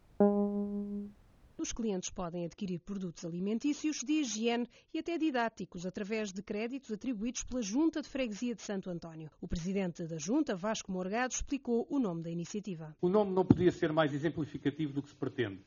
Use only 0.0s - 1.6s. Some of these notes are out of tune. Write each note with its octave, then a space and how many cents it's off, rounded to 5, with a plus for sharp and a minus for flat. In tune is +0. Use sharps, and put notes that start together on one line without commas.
G#3 -35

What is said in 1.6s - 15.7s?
Os clientes podem adquirir produtos alimentícios, de higiene e até didáticos através de créditos atribuídos pela Junta de Freguesia de Santo António. O presidente da Junta, Vasco Morgado, explicou o nome da iniciativa. O nome não podia ser mais exemplificativo do que se pretende.